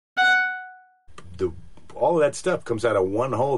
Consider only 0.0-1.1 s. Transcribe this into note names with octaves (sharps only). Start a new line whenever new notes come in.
F#5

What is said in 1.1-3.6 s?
the all of that stuff comes out of one hole.